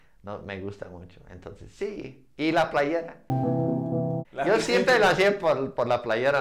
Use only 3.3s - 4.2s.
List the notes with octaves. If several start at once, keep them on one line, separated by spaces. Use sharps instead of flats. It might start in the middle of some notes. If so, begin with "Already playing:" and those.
Already playing: C3 E3 G5
E3
C3
E3